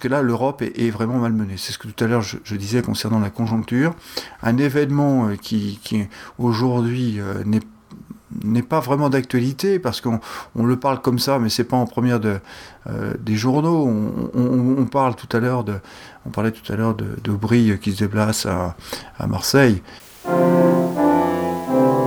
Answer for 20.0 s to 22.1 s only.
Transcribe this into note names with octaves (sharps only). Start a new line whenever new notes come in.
D2 C3 F3 F4
E4
F2 E3 D4
D2 C3 E3 C4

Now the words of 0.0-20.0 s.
que là, l'Europe est, vraiment malmenée. C'est ce que tout à l'heure je, disais concernant la conjoncture. Un événement qui, qui aujourd'hui n'est n'est pas vraiment d'actualité parce qu'on on le parle comme ça, mais c'est pas en première de, euh, des journaux. On, on, on, parle tout à l'heure de, on parlait tout à l'heure de, de qui se déplace à, à Marseille.